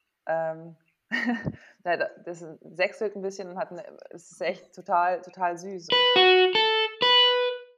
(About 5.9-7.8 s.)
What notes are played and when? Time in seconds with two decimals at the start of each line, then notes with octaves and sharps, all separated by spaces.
5.92 B4
6.16 F#4
6.55 A4
7.02 B4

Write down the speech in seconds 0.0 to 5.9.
ähm, das sechselt ein bisschen und hat eine, es ist echt total, total süß.